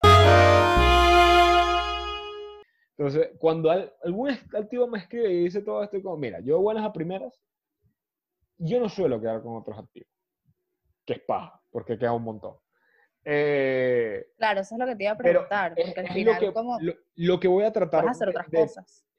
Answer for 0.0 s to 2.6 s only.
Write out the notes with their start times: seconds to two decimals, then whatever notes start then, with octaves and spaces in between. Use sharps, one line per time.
0.04 F#2 G#4 E5 F5
0.23 A#3 D4 D#4 F4
0.77 B1 G#4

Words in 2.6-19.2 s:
Entonces, cuando al- algún activo me escribe y dice todo esto, como, mira, yo buenas a primeras, yo no suelo quedar con otros activos. Que es paja, porque queda un montón. Eh, Claro, eso es lo que te iba a preguntar, es, porque al final, lo, que, como lo, lo que voy a tratar puedes hacer de- otras de- cosas.